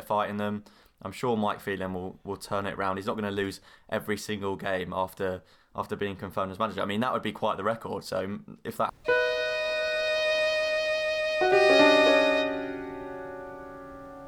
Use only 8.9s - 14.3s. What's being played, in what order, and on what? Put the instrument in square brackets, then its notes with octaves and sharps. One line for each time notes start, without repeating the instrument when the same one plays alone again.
[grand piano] B4 [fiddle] D#5
[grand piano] F#4
[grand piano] G4 [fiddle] D#5
[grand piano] C#4
D4
C#4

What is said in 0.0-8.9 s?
of fight in them. I'm sure Mike Phelan will, will turn it around. He's not going to lose every single game after after being confirmed as manager. I mean, that would be quite the record. So if that